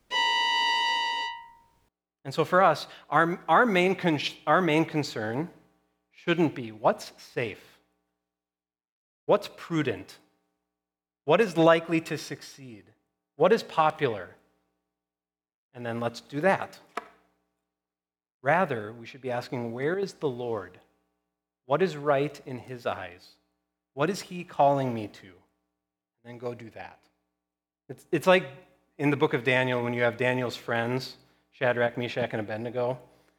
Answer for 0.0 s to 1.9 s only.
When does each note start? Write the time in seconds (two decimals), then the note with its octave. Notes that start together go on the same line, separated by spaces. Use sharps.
0.11 A#5 B5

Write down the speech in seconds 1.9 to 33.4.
And so for us, our, our, main, con- our main concern shouldn't be what's safe, what's prudent, what is likely to succeed, what is popular, and then let's do that. Rather, we should be asking, where is the Lord? What is right in his eyes? What is he calling me to? then go do that. It's, it's like in the book of Daniel when you have Daniel's friends, Shadrach, Meshach, and Abednego.